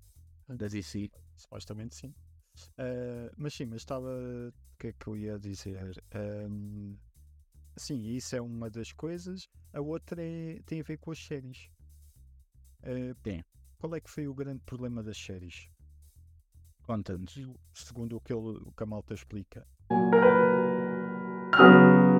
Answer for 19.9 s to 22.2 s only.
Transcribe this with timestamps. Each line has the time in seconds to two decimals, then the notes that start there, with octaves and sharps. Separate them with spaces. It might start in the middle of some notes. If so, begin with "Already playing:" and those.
Already playing: A#2 F#3 A#3 G#5
20.13 A#4
20.22 B4
21.53 F6
21.59 C#3 F#3 B3 D#6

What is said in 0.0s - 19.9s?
da DC. Supostamente sim. Eh, mas sim, mas estava. O que é que eu ia dizer? Ehm, sim, isso é uma das coisas. A outra é- tem a ver com as séries. Eh, Tem. Qual é que foi o grande problema das séries? Conta-nos. Segundo o que, ele, o que a malta explica,